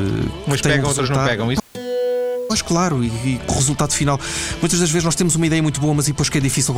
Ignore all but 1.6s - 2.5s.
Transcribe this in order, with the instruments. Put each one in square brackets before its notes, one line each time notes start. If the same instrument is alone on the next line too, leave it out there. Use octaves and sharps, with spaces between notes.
[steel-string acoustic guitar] B3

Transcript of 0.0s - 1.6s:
Umas que pegam, um outras não pegam, isso?